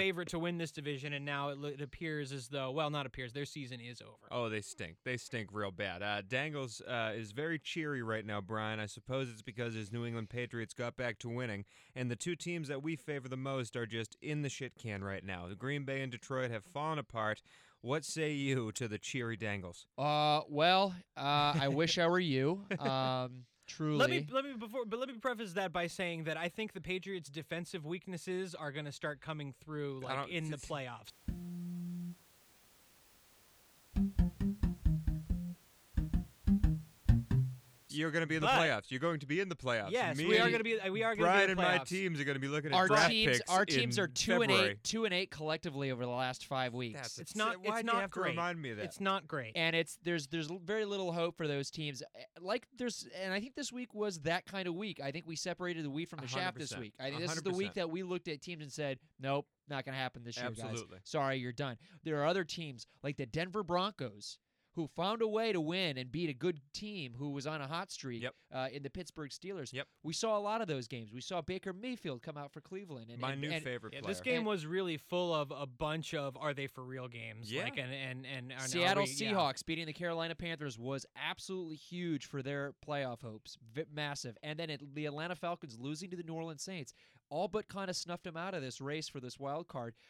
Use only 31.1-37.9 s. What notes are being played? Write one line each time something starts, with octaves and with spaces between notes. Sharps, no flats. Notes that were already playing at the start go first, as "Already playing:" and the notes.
F3
G3
F3
G3
F3
D#3
D#3
F3
D#3
F3
G3
D#3
A#2
C3